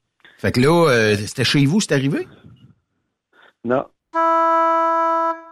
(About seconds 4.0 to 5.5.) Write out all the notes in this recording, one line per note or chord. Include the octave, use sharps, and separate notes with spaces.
E4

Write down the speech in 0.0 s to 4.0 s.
Fait que là, euh, c'était chez vous, c'est arrivé? Non.